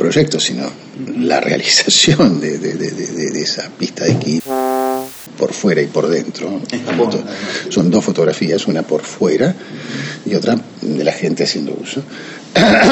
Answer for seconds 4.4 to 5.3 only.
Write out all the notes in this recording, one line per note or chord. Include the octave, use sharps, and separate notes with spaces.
C3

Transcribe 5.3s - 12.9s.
por fuera y por dentro. Son dos fotografías, una por fuera y otra de la gente haciendo uso.